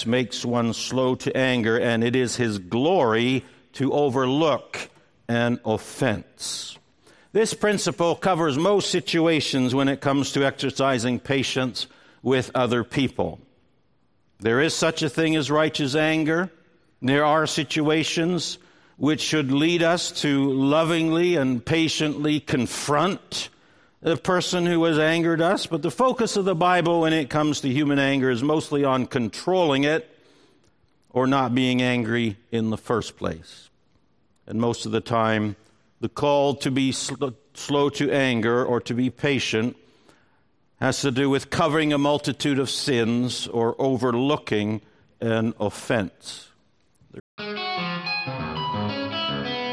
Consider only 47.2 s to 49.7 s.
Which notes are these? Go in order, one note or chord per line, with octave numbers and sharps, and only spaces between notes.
G#3
F#4
F3
G#5
C3
D#2
B5
G#2
C#4
E4
C#2
B3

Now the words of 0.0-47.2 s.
makes one slow to anger, and it is his glory to overlook an offense. This principle covers most situations when it comes to exercising patience with other people. There is such a thing as righteous anger. There are situations which should lead us to lovingly and patiently confront the person who has angered us, but the focus of the Bible when it comes to human anger is mostly on controlling it or not being angry in the first place. And most of the time, the call to be sl- slow to anger or to be patient has to do with covering a multitude of sins or overlooking an offense. The